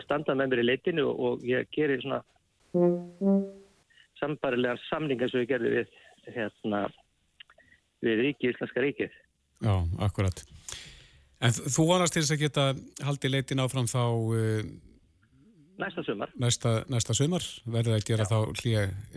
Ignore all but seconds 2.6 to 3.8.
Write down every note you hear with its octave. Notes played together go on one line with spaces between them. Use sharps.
F3
G3